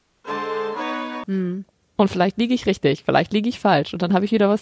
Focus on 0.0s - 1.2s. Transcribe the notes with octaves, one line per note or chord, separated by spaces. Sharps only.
D3 G#3 C5 A5 C6
B3 D#4 B4 C#5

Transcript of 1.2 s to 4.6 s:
Und vielleicht liege ich richtig, vielleicht liege ich falsch und dann habe ich wieder was